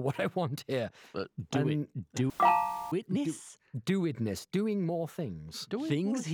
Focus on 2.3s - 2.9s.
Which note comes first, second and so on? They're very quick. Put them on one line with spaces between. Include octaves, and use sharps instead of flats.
D6 F5 A#5 A5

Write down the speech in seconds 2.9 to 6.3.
itness? Do itness. Doing more things. doing Things more